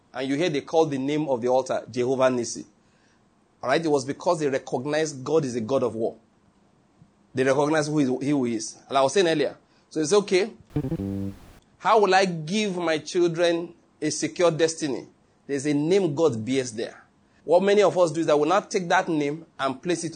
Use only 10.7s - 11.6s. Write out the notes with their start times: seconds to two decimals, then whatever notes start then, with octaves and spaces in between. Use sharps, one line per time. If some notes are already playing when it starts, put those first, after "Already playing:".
10.76 D3
10.83 C3
10.91 E3
10.99 G2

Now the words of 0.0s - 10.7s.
And you hear they call the name of the altar Jehovah Nissi. Alright? It was because they recognized God is a God of war. They recognize who, he who is. I was saying earlier. So it's okay.